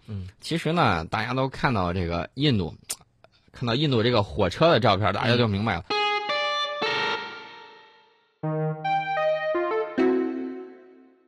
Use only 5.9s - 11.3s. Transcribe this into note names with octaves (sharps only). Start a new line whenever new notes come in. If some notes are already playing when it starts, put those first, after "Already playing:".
G#4
D5
A4 A#4
D#3
G5
D#5
F4
A4
C4 E4 F#4